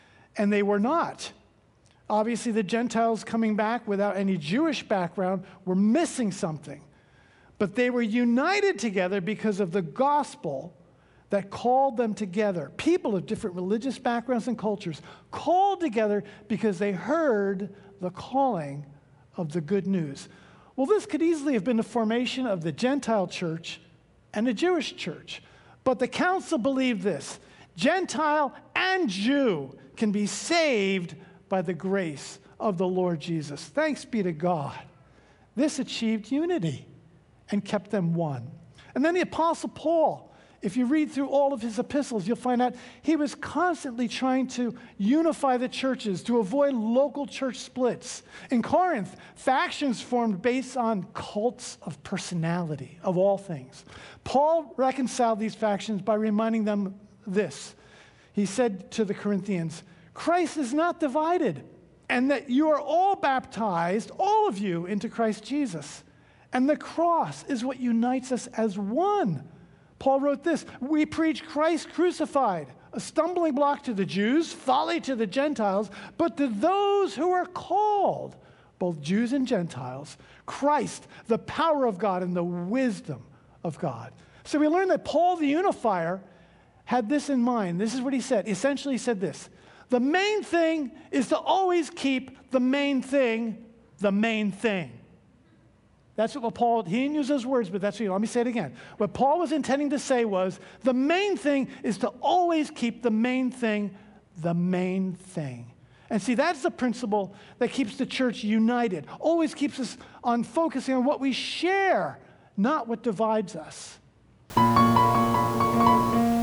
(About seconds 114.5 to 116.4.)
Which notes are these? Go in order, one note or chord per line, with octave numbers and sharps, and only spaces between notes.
A#2 B5
A#2 C#6
A#3 B5
A#2 C#6
A#2 B5
A#3
C#6
A#3
C#6
B5
A#3
A#3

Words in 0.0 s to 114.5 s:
and they were not. Obviously, the Gentiles coming back without any Jewish background were missing something. But they were united together because of the gospel that called them together. People of different religious backgrounds and cultures called together because they heard the calling of the good news. Well, this could easily have been the formation of the Gentile church and the Jewish church. But the council believed this Gentile and Jew can be saved by the grace of the Lord Jesus. Thanks be to God. This achieved unity and kept them one. And then the Apostle Paul, if you read through all of his epistles, you'll find out he was constantly trying to unify the churches to avoid local church splits. In Corinth, factions formed based on cults of personality, of all things. Paul reconciled these factions by reminding them this. He said to the Corinthians, Christ is not divided, and that you are all baptized, all of you, into Christ Jesus. And the cross is what unites us as one. Paul wrote this We preach Christ crucified, a stumbling block to the Jews, folly to the Gentiles, but to those who are called, both Jews and Gentiles, Christ, the power of God and the wisdom of God. So we learn that Paul the unifier had this in mind. This is what he said. Essentially, he said this The main thing is to always keep the main thing the main thing. That's what Paul, he didn't use those words, but that's what, let me say it again. What Paul was intending to say was the main thing is to always keep the main thing the main thing. And see, that's the principle that keeps the church united, always keeps us on focusing on what we share, not what divides us.